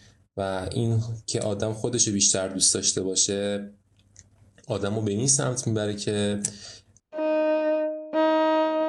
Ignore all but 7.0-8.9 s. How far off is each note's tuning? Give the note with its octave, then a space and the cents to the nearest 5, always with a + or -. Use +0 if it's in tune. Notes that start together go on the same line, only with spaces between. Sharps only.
D#4 -10
D#4 +20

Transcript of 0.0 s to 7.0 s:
و این که آدم خودش رو بیشتر دوست داشته باشه آدم رو به این سمت می‌بره که